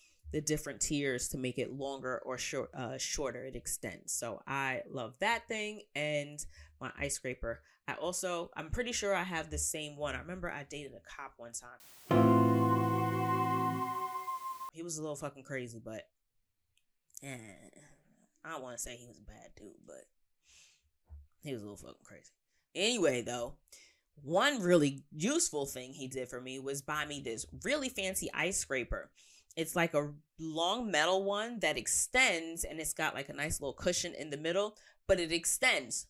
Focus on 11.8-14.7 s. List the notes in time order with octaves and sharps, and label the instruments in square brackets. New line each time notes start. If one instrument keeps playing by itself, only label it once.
[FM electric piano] A2 C4 [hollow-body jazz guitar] E3 F4 [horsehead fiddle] F#4 [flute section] C6